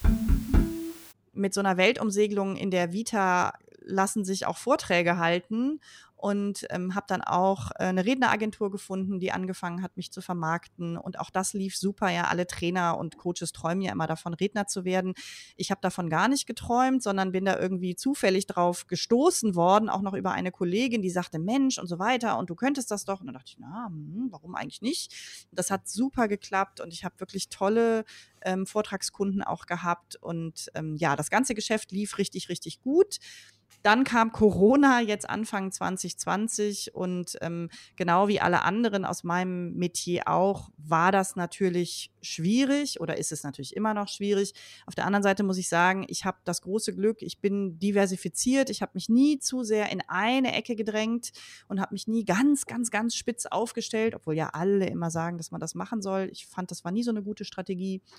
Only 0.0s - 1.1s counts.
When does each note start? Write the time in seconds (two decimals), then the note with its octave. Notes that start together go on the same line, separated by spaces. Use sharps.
0.04 A3
0.29 C4
0.54 E4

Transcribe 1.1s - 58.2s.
mit so einer Weltumsegelung in der Vita lassen sich auch Vorträge halten und ähm, habe dann auch äh, eine Redneragentur gefunden, die angefangen hat, mich zu vermarkten. Und auch das lief super. Ja, alle Trainer und Coaches träumen ja immer davon, Redner zu werden. Ich habe davon gar nicht geträumt, sondern bin da irgendwie zufällig drauf gestoßen worden, auch noch über eine Kollegin, die sagte, Mensch und so weiter und du könntest das doch. Und dann dachte ich, na, hm, warum eigentlich nicht? Das hat super geklappt und ich habe wirklich tolle ähm, Vortragskunden auch gehabt. Und ähm, ja, das ganze Geschäft lief richtig, richtig gut. Dann kam Corona jetzt Anfang 2020 und ähm, genau wie alle anderen aus meinem Metier auch, war das natürlich schwierig oder ist es natürlich immer noch schwierig. Auf der anderen Seite muss ich sagen, ich habe das große Glück, ich bin diversifiziert, ich habe mich nie zu sehr in eine Ecke gedrängt und habe mich nie ganz, ganz, ganz spitz aufgestellt, obwohl ja alle immer sagen, dass man das machen soll. Ich fand, das war nie so eine gute Strategie